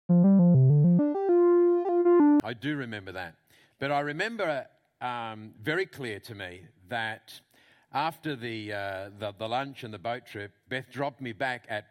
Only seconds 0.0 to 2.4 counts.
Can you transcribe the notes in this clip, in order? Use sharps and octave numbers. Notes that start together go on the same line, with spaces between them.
F3
G3
F3
C3
D3
F3
D4
G4
F4
G4
F4
F4
D4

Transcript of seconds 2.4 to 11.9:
I do remember that. But I remember um, very clear to me that after the, uh, the, the, lunch and the boat trip, Beth dropped me back at